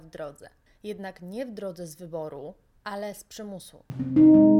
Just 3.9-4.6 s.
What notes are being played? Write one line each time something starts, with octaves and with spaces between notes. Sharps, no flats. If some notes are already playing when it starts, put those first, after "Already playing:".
Already playing: C3
C4
D#4
G#3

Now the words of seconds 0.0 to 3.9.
w drodze. Jednak nie w drodze z wyboru, ale z przymusu,